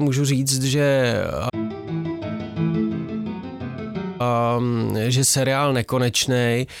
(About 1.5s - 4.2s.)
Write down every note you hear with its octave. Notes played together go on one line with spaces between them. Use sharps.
A2 E4
G4
E3 F#4
E4
A2 D#4
B3
E3 A3
A3
C3 B3
A3
F#3 B3
C4
C3 B3
A3
F#3 G3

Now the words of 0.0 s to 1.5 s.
můžu říct, že,